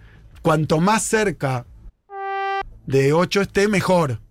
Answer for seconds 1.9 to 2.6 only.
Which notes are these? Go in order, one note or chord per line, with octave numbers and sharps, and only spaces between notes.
G4